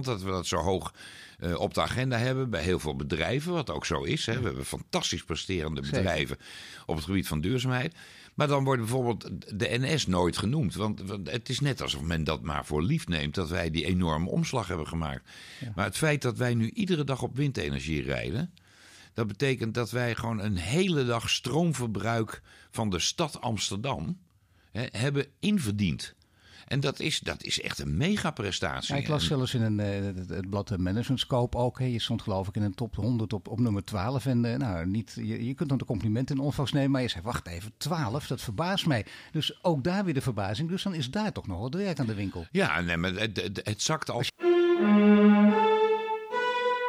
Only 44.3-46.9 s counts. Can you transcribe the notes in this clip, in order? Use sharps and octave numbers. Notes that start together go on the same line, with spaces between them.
F4
G#3
A4
B4